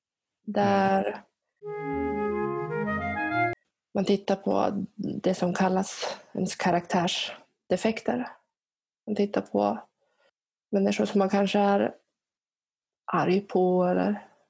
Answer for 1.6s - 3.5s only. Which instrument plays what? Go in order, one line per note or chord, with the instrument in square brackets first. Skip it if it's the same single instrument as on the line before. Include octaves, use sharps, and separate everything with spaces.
[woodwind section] D#3 G#4
C#4
D#2
G#3
F4
C#3
D#3 G#4
G#3 A#4
F2 D#5
G#3 F5
D#4 G#5
A#2 F5